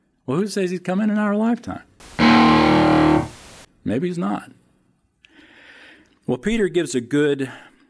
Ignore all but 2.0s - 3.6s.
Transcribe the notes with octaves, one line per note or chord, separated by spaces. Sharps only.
D#2 A#2